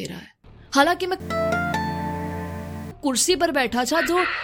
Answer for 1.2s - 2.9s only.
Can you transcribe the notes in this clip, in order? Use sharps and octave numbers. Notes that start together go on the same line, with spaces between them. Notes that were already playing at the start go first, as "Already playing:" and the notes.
Already playing: F2 D3 A3
E5
F5
A5